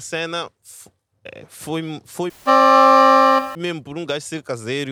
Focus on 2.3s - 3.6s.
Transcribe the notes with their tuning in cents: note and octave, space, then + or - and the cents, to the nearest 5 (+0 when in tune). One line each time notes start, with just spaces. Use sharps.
C4 +30 D5 +0